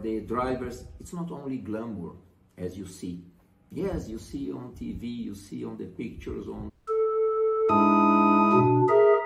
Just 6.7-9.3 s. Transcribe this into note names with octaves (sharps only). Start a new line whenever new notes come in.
A4
G#2 D4 E4 D#6
B2 D4
G#4 A#4 E5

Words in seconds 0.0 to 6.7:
the drivers, it's not only glamour as you see. Yes, you see on TV, you see on the pictures, on